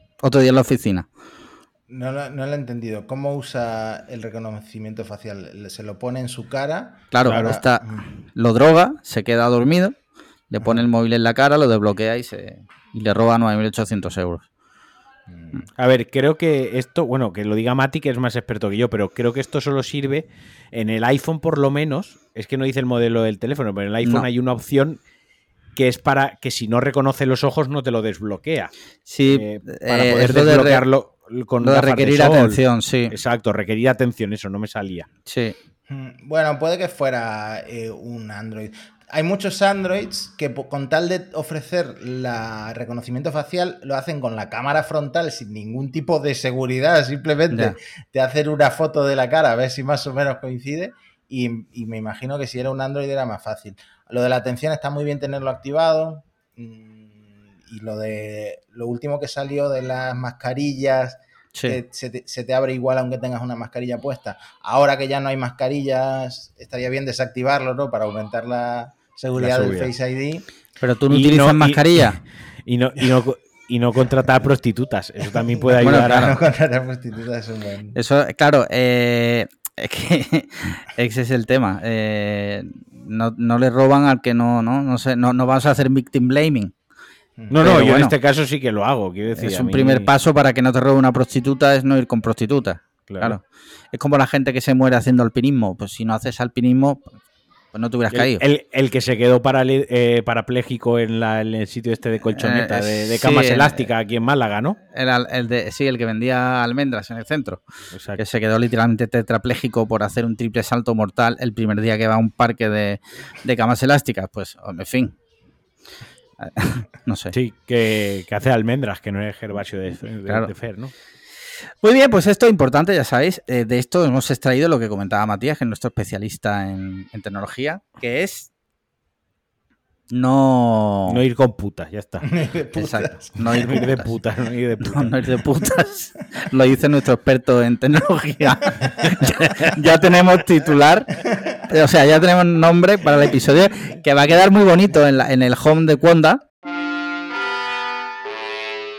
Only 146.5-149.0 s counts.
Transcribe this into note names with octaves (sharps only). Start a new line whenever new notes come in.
F3 D4 F5
B3 G4 A5 A#5 F6
A2 G#4